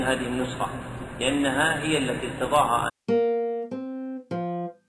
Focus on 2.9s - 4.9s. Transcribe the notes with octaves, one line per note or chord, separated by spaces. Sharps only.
A#3
C4
F3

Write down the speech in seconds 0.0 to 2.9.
هذه النسخة. لأنها هي التي ارتضاها